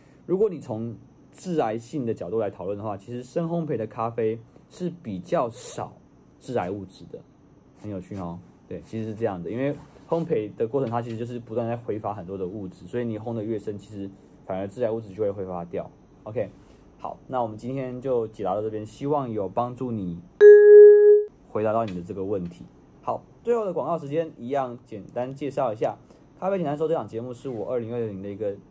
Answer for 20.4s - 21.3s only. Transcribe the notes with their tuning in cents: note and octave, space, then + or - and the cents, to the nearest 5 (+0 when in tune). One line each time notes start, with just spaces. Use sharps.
G#4 +0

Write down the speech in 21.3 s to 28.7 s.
回答到你的这个问题。好，最后的广告时间一样，简单介绍一下《咖啡简单说》这档节目是我二零二零的一个